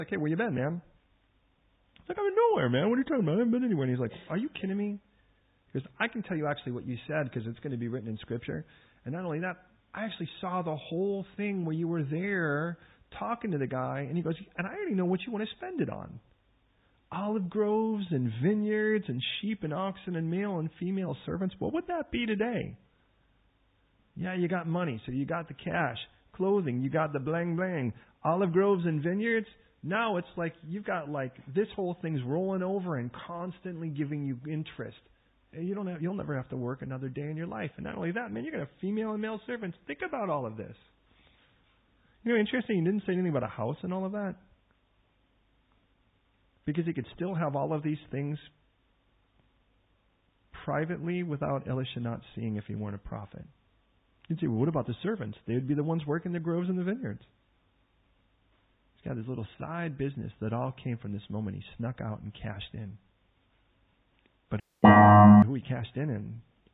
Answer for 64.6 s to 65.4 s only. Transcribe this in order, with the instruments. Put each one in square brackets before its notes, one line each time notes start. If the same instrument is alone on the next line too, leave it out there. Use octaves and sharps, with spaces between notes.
[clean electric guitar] G#2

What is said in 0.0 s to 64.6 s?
like, hey, where you been, man? He's like, I'm in nowhere, man. What are you talking about? I haven't been anywhere. And he's like, are you kidding me? Because I can tell you actually what you said because it's going to be written in Scripture. And not only that, I actually saw the whole thing where you were there talking to the guy, and he goes, and I already know what you want to spend it on. Olive groves and vineyards and sheep and oxen and male and female servants. What would that be today? Yeah, you got money, so you got the cash. Clothing, you got the bling bling olive groves and vineyards. Now it's like you've got like this whole thing's rolling over and constantly giving you interest. You don't have, you'll never have to work another day in your life. And not only that, man, you're gonna have female and male servants. Think about all of this. You know, interesting. He didn't say anything about a house and all of that because he could still have all of these things privately without Elisha not seeing if he weren't a prophet. You'd say, well, what about the servants? They would be the ones working the groves and the vineyards He's got this little side business that all came from this moment he snuck out and cashed in. But